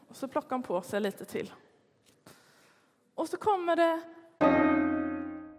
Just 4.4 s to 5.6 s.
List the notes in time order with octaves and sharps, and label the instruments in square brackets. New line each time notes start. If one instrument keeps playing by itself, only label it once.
[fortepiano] F2 C#4 A5 [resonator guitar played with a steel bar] D#4 D#5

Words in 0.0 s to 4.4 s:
Och så plockar hon på sig lite till. Och så kommer det